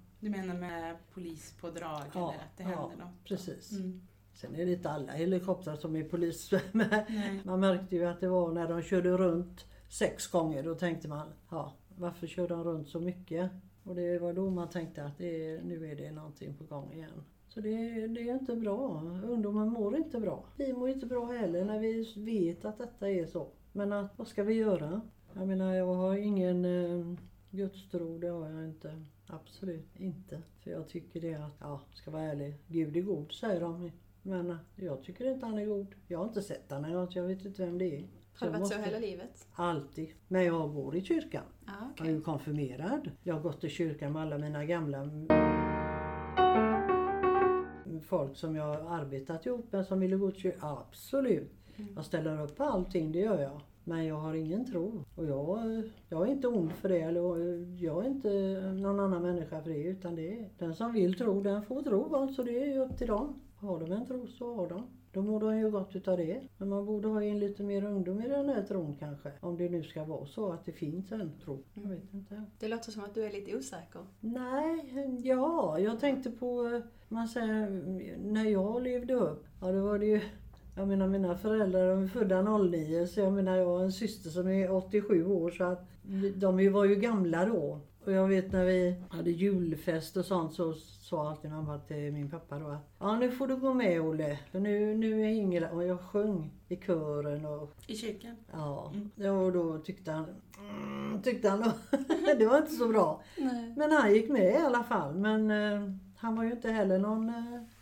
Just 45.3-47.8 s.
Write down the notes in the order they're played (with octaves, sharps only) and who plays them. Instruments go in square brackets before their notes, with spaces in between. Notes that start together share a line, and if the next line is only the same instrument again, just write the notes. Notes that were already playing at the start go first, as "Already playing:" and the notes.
Already playing: [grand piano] D#2 D3 F#3 A#3 D#4 D#5
F#4 F#5
A3 A4
G4
F#4
G4
F#4
G4
F#4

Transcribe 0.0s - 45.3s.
Du menar med polispådrag eller att det händer ja, något? precis. Mm. Sen är det inte alla helikoptrar som är polis med. Nej. Man märkte ju att det var när de körde runt sex gånger, då tänkte man, ja varför kör de runt så mycket? Och det var då man tänkte att det är, nu är det någonting på gång igen. Så det, det är inte bra. Ungdomar mår inte bra. Vi mår inte bra heller när vi vet att detta är så. Men att, vad ska vi göra? Jag menar, jag har ingen eh, gudstro, det har jag inte. Absolut inte. För jag tycker det att, ja, ska vara ärlig, Gud är god säger de. Men jag tycker inte han är god. Jag har inte sett han jag vet inte vem det är. Har det jag varit så hela livet? Alltid. Men jag går i kyrkan. Ja, Jag okej. är ju konfirmerad. Jag har gått i kyrkan med alla mina gamla